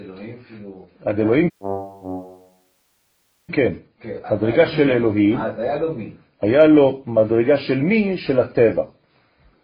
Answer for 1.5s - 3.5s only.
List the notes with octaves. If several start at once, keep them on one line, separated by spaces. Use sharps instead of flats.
G2
F#2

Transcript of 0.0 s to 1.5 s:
אלוהים? כאילו... עד אלוהים